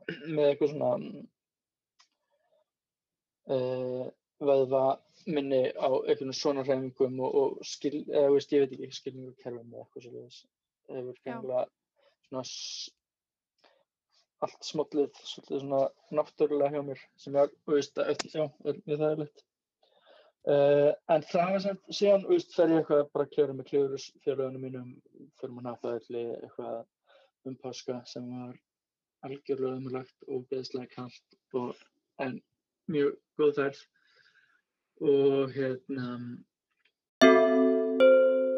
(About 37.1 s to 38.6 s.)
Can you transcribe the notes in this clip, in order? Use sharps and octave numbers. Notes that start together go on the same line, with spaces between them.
C4 F#4 A4 E5
C5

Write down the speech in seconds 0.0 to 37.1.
með eitthvað svona uh, veðva minni á einhvern svona hreyfingum og, og skil, eða veist ég veit ekki skilningarkerfum eða eitthvað svolítið það hefur gengla svona allt smollið svolítið svona náttúrulega hjá mér sem ég, veist, já, er mjög þægilegt Uh, en það sem síðan úst, fer ég eitthvað bara að kljóra með kljóðurfjörðunum mínum fyrir maður náttúrulega eitthvað um páska sem var algjörlega umlagt og beðslega kallt og en mjög góð þærf og hérna